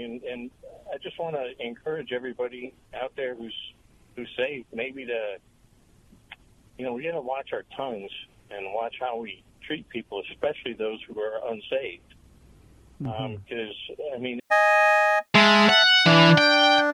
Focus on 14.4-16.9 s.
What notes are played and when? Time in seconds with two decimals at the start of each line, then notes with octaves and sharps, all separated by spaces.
14.51 D#5 G#5
15.35 G#3 E5 A5
15.69 F#5
16.06 E3 D4
16.38 G5